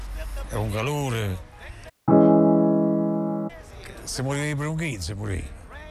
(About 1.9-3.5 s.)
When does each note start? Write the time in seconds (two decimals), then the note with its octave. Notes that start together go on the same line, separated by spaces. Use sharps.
2.08 E3 G#3 C#4